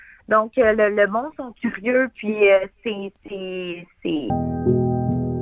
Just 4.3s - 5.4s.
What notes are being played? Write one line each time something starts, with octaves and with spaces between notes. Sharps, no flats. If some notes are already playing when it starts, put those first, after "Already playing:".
Already playing: E2 B2 G#3 D#5 G5
B2 G#3
E2